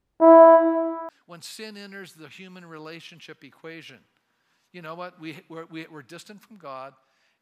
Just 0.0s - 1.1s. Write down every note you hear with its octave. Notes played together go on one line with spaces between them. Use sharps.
E4